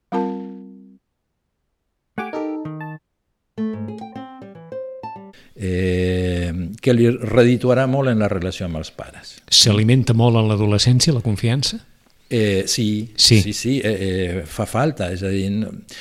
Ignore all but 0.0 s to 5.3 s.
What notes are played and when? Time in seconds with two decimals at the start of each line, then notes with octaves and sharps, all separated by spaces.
0.12 G3 C4 F4 A#4 A5
2.18 A3 G4 F#5 G#5 D6
2.33 D#4 G4 A4 A#4
2.65 D#3
2.81 A5
3.58 A3
3.73 G#2
3.88 G#4
4.01 G5
4.15 C4
4.42 G3
4.55 E3
4.72 C5
5.03 A5
5.16 G3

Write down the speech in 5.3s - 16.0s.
eh, que li redituarà molt en la relació amb els pares. S'alimenta molt en l'adolescència, la confiança? Eh, sí, sí, sí, sí eh, eh, fa falta, és a dir, no,